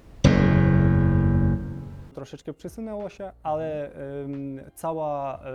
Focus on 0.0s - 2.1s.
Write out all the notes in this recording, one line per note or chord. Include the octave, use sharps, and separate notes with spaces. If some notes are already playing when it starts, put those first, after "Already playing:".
F#1 E2 A2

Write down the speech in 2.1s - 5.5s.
troszeczkę przesunęła się, ale cała